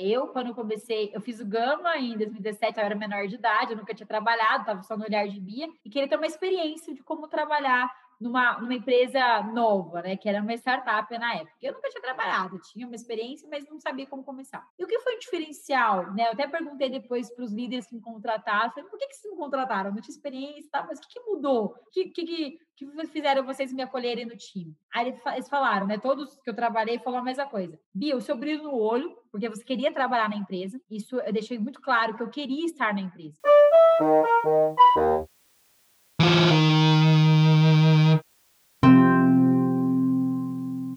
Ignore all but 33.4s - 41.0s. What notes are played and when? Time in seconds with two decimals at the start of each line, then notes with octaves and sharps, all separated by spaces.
33.45 D5
33.72 E5
34.00 D#3
34.23 A#4
34.44 D#3
34.78 B5
34.96 D#2
36.20 E3 F4
36.50 D#3
38.83 C3 F3 C4